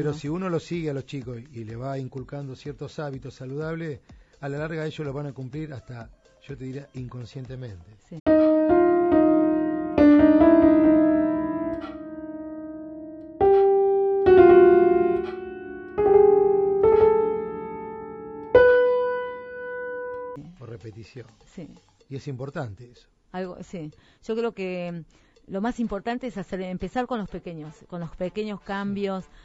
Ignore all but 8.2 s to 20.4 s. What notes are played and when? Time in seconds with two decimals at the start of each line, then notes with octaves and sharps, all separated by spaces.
8.27 D#4
8.69 F4
9.12 D#4
9.98 D4
10.19 D#4
10.41 E4
10.62 D#4
10.84 D#4
13.41 G4
14.26 F#4
14.37 F4
14.49 F#4
15.98 G#4
16.06 G4
16.14 G#4
16.83 A4
16.92 G#4
17.01 A4
18.55 B4